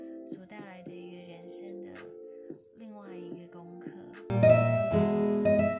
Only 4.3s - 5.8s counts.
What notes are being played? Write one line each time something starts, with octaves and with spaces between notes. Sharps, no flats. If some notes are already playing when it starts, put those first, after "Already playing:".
Already playing: A#2 G3
D#5
E5
E2 B2 G#3
D#5
E5